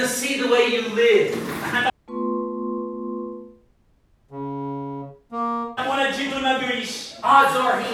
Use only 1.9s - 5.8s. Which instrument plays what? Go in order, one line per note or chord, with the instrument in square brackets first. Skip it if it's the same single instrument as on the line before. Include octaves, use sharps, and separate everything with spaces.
[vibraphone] A3 B3 F4 B4 C6 C#6
[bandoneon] C#3
A#3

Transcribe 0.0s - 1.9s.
to see the way you live. ataanza